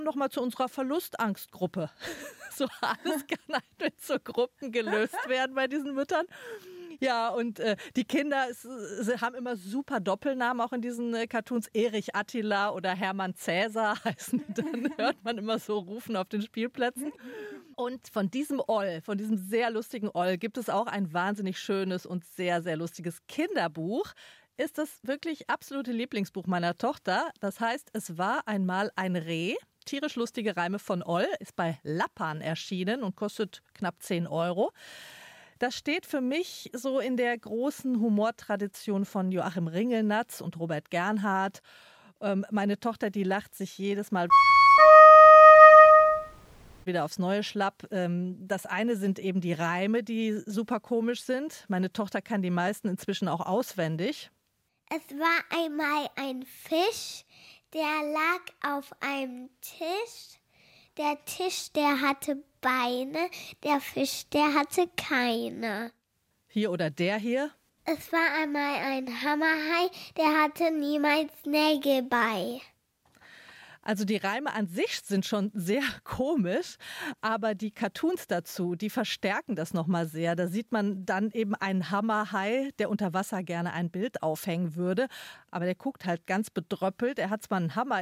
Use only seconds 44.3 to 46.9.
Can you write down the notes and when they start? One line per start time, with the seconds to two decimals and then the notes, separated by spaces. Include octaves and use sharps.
44.31 C#6
44.79 D#5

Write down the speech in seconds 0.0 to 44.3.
doch mal zu unserer Verlustangstgruppe. So alles kann halt so Gruppen gelöst werden bei diesen Müttern. Ja, und äh, die Kinder sie haben immer super Doppelnamen auch in diesen äh, Cartoons. Erich Attila oder Hermann Cäsar heißen. Dann hört man immer so rufen auf den Spielplätzen. Und von diesem Oll, von diesem sehr lustigen Oll, gibt es auch ein wahnsinnig schönes und sehr, sehr lustiges Kinderbuch. Ist das wirklich absolute Lieblingsbuch meiner Tochter. Das heißt, es war einmal ein Reh. Tierisch lustige Reime von Oll ist bei Lappan erschienen und kostet knapp 10 Euro. Das steht für mich so in der großen Humortradition von Joachim Ringelnatz und Robert Gernhardt. Ähm, meine Tochter, die lacht sich jedes Mal